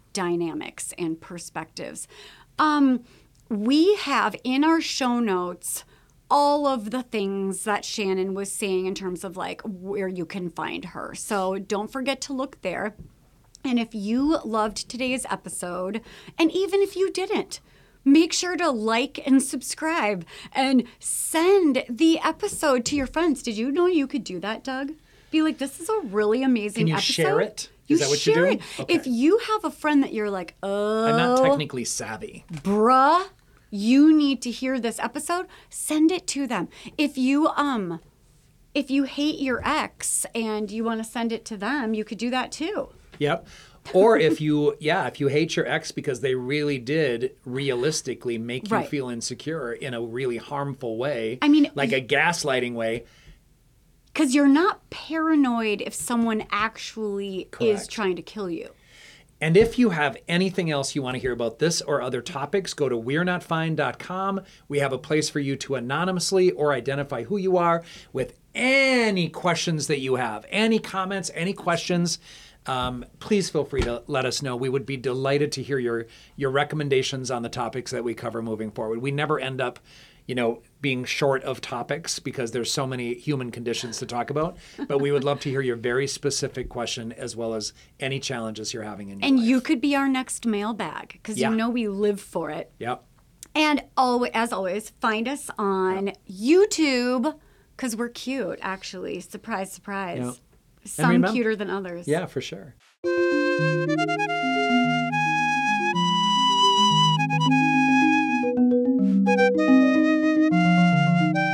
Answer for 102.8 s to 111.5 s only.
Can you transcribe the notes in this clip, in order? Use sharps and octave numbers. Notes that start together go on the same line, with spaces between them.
F4 C5
F4
D4
F4
D#3
F4
D#4 D5
F5
G#4
F5
G#4 G#5
G#4 F5
C4
G#4
B3
D#3
B3
D#3 G#5
D#4
B3
C4
G#3
F4
F3 B5
G#3
G#3
C4
G4
G4
G#3
D#3
D#3
C4 G#5
D#3 G#5
B5
C4 G#5
D#4
C4
C4
D#4
D#4
B3
B4
B3
B4
C4
G3
G3
B4 G#5
B4 G5
D#4 D#5
C4
D5
D#4
D#4
D#4
D#4
F3 F5
F3
F3
D3
F3
D#4
D5 G5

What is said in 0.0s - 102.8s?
dynamics and perspectives. Um, we have in our show notes all of the things that Shanenn was saying in terms of like where you can find her. So don't forget to look there. And if you loved today's episode, and even if you didn't, make sure to like and subscribe and send the episode to your friends. Did you know you could do that, Doug? Be like, this is a really amazing Can you episode. share it? Is that what you share do? it. Okay. If you have a friend that you're like, oh, I'm not oh, technically savvy. bruh, you need to hear this episode, send it to them. If you um if you hate your ex and you want to send it to them, you could do that too. Yep. Or if you, yeah, if you hate your ex because they really did realistically make you Right. feel insecure in a really harmful way. I mean, like a gaslighting way. Cuz you're not paranoid if someone actually is trying to kill you. And if you have anything else you want to hear about this or other topics, go to we're not fine.com. We have a place for you to anonymously or identify who you are with any questions that you have, any comments, any questions. Um, please feel free to let us know. We would be delighted to hear your your recommendations on the topics that we cover moving forward. We never end up, you know, being short of topics because there's so many human conditions to talk about. But we would love to hear your very specific question as well as any challenges you're having in your And life. you could be our next mailbag cuz Yeah. you know we live for it. Yep. And always, as always, find us on YouTube because we're cute, actually. Surprise, surprise. Yep. Some remember- cuter than others. Yeah, for sure.